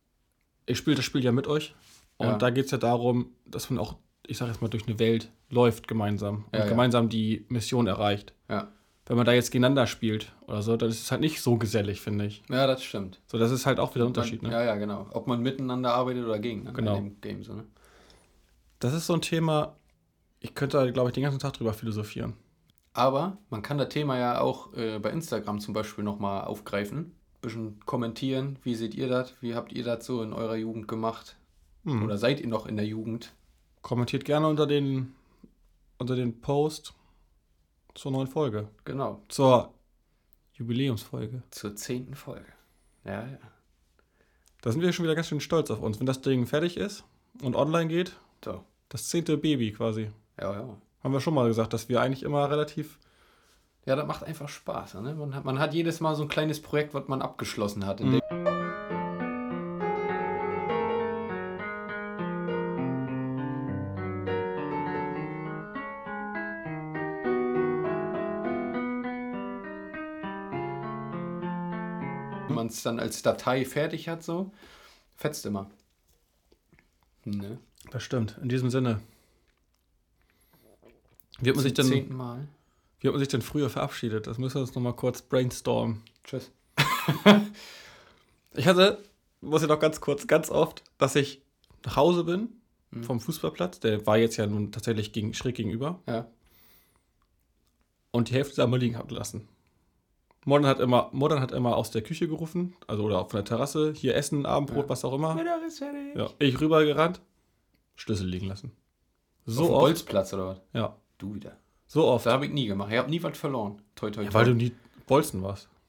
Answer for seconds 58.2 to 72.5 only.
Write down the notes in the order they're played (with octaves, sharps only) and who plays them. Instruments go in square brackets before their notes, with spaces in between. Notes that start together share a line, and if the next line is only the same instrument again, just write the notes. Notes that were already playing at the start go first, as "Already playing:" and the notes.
Already playing: [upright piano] D#5
[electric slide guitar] F3
[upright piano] D5
[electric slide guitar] G#3
[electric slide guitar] F3 [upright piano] A4
[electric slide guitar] B3
F3
[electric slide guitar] F#3 [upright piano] G#4
[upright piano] A4
G#4
A4
[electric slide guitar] F#3 [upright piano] G#4
[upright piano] A4
G#4
A4
[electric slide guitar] F#3 [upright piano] G#4
[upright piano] A4
G#4
[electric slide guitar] A3 [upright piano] A#4
[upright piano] A4
A#4
[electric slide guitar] A3
F#3
G#3
G#3
F3
[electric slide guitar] G#3 [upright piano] A#4
[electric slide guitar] C3
C3
D3
G2
F#3
[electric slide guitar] F#3 [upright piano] A#4
[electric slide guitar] D3
[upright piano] A4
[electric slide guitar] F#3
[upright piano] A4
[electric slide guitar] D#3
G#3
C#4
G#3
E4
D#3
[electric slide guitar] D#4 [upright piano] G4
[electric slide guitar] B3 [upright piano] F#4
[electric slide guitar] D#3 [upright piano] F#4
[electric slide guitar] G#3 [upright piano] E4
[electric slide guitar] G#3 [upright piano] E4
[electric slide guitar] B3 [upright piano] F4
[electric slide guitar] B3
B3
G3
D#4
D#4
G3
[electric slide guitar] C#3 [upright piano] F4
[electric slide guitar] A3
F3
F3
A3
C#3
G3